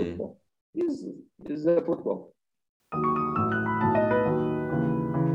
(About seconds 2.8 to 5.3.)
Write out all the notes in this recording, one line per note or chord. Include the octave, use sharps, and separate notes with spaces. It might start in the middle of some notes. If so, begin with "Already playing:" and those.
D#2 D#3 F#3 D#6
C#6
D#6
A1 A2 F#3 E6
F#6
B5
B1 A2 F#3 A5
D#5
B4
D#2 D#3 F#3
D#2 C#3 E3
C#3 E3